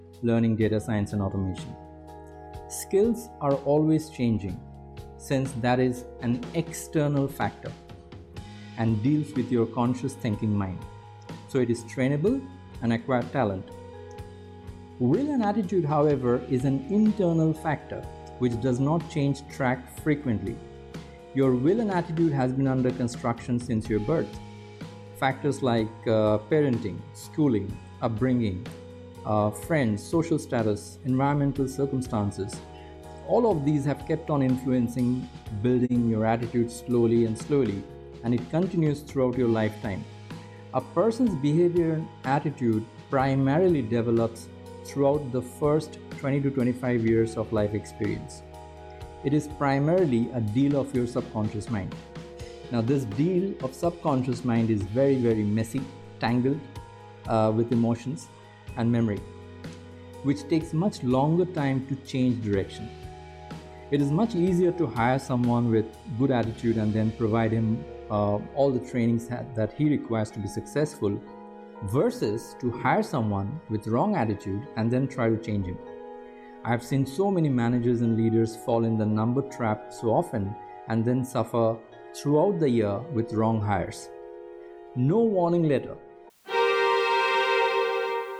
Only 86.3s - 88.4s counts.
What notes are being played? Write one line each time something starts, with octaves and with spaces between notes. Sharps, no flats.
G4 A#4 C5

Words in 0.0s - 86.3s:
learning data science and automation. Skills are always changing since that is an external factor and deals with your conscious thinking mind. So it is trainable and acquired talent. Will and attitude, however, is an internal factor which does not change track frequently. Your will and attitude has been under construction since your birth. Factors like uh, parenting, schooling, upbringing, uh, friends, social status, environmental circumstances, all of these have kept on influencing building your attitude slowly and slowly, and it continues throughout your lifetime. A person's behavior and attitude primarily develops throughout the first 20 to 25 years of life experience. It is primarily a deal of your subconscious mind. Now, this deal of subconscious mind is very, very messy, tangled uh, with emotions and memory, which takes much longer time to change direction. It is much easier to hire someone with good attitude and then provide him uh, all the trainings that he requires to be successful versus to hire someone with wrong attitude and then try to change him. I have seen so many managers and leaders fall in the number trap so often and then suffer throughout the year with wrong hires. No warning letter,